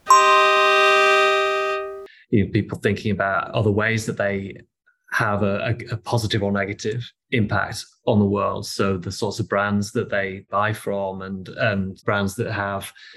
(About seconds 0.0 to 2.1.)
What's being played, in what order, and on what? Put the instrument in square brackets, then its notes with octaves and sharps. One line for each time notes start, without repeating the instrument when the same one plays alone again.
[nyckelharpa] G4 D#5 [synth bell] C6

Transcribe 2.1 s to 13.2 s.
you know, people thinking about other ways that they have a, a, a positive or negative impact on the world. So the sorts of brands that they buy from and and brands that have